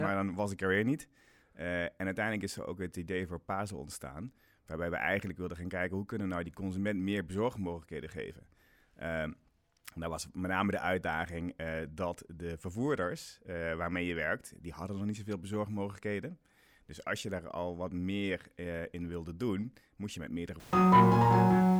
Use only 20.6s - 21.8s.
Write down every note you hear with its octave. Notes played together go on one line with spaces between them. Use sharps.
F#3 D#6
A#2 B5
A#2 G#5
A#5
F#3 G#5
F#3